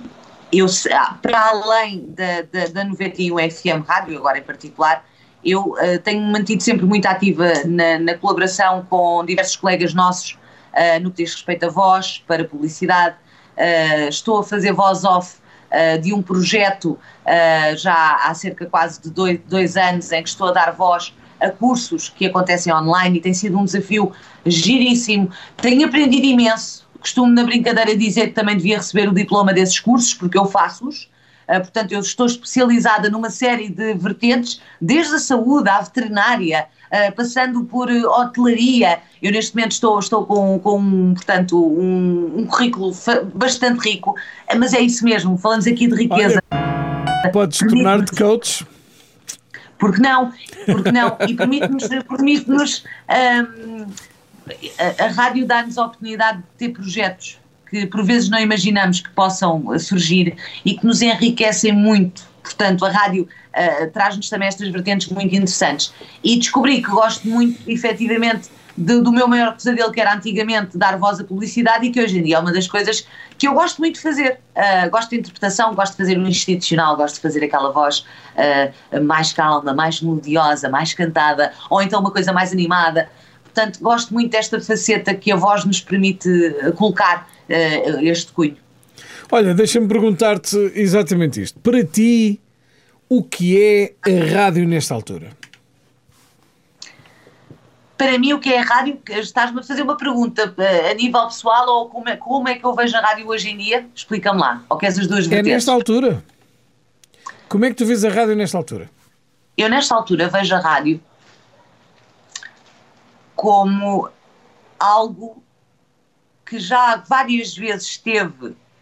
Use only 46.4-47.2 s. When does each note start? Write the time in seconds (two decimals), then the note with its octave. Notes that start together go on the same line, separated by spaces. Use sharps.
46.51 D2 C#3 E3 F5
47.07 F#5